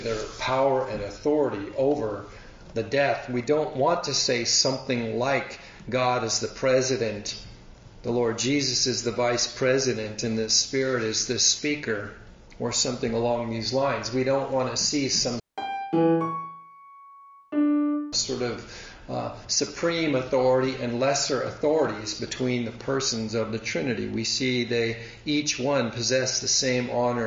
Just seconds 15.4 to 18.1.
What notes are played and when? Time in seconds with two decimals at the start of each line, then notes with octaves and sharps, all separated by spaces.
15.58 G5
15.93 E3
16.21 C#6
17.52 D4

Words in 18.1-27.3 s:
sort of uh, supreme authority and lesser authorities between the persons of the Trinity. We see they each one possess the same honor